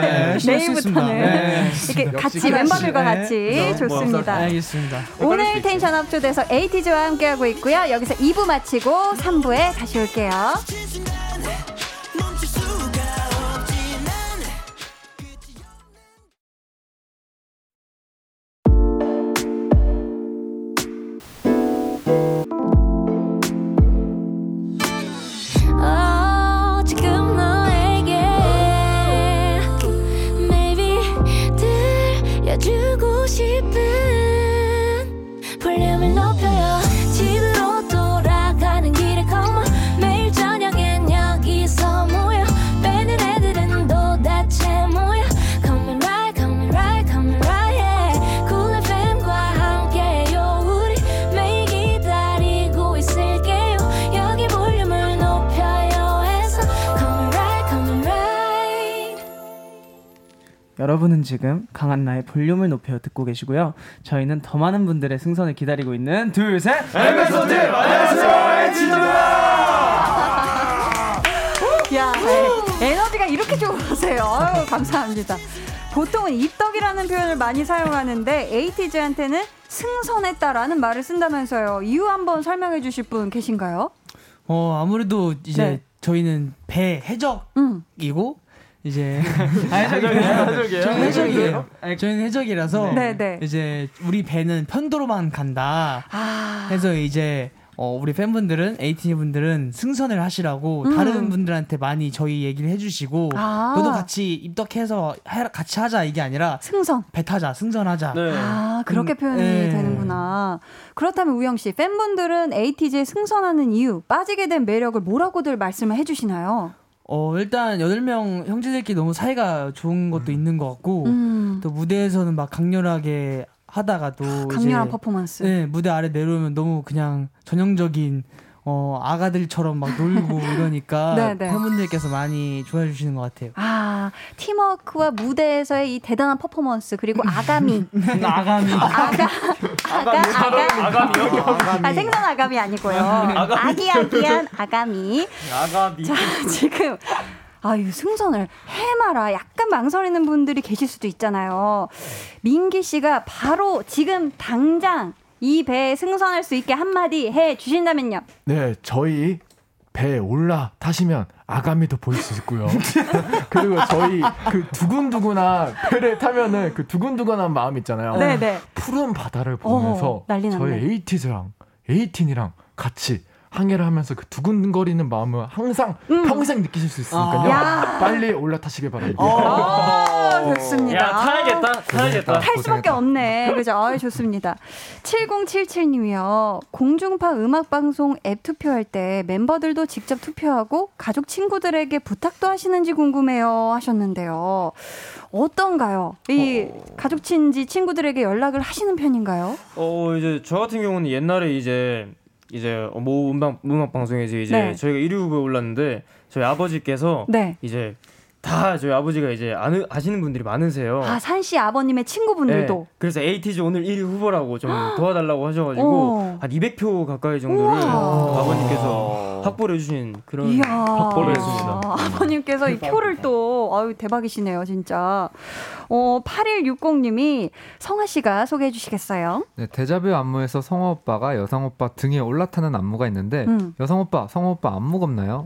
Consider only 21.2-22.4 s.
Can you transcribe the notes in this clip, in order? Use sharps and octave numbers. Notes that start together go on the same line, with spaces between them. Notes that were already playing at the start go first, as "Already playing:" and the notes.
B3 C4 D4 E4 F#4 A4
D#3 A#3 F4 A4 B4